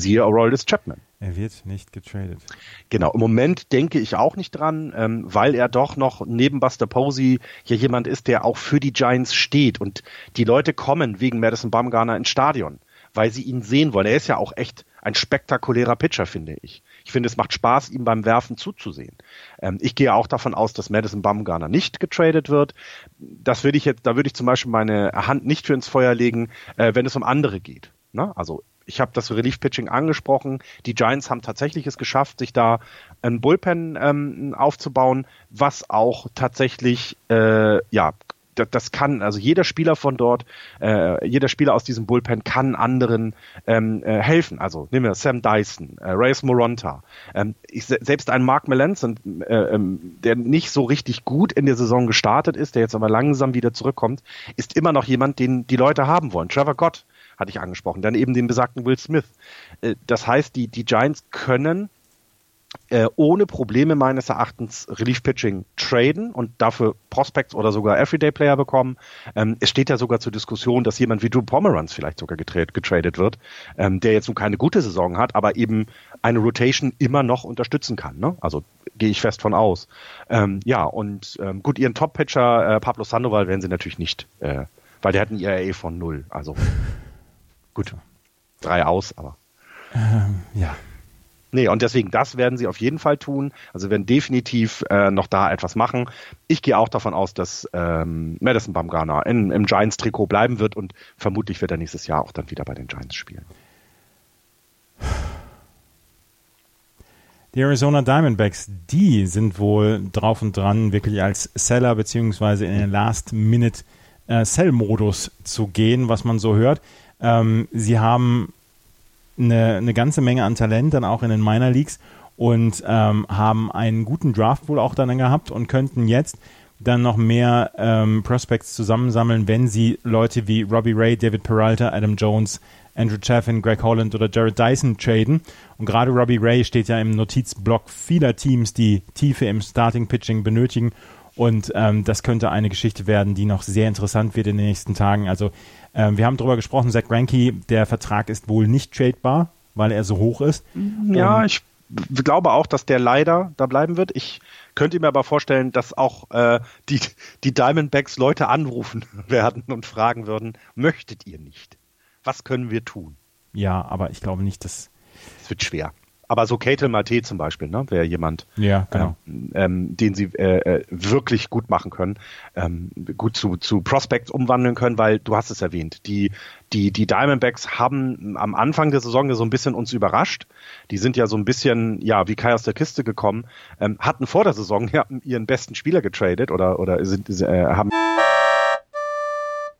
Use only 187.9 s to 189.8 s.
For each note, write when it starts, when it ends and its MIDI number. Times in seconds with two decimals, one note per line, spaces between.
187.91 188.17 64
187.91 188.17 81
188.17 188.74 73
188.17 188.74 74
188.17 188.74 76
188.17 188.74 79
188.17 188.74 82
188.95 189.67 74